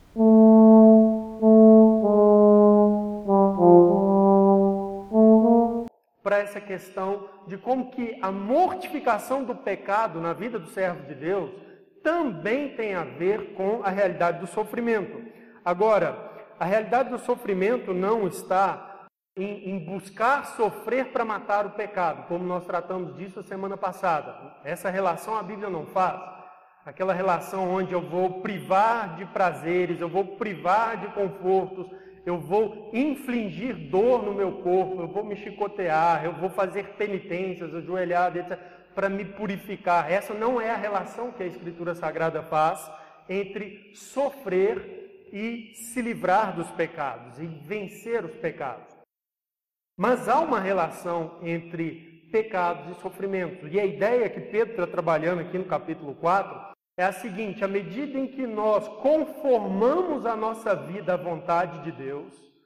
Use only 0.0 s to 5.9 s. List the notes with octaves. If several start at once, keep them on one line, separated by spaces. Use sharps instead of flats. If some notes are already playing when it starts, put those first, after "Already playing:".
A3
A3
G#3
G3
F3
G3
A3
A#3